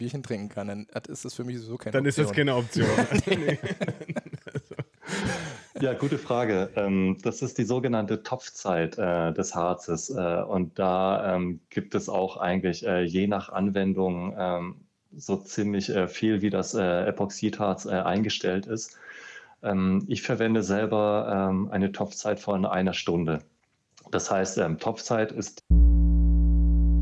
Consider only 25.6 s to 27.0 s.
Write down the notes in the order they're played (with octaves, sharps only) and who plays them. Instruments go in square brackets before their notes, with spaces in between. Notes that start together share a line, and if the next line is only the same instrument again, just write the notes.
[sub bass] A#1